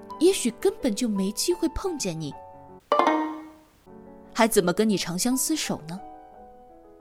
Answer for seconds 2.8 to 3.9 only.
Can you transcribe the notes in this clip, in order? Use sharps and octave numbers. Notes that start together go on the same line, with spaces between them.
D5
F4
D#4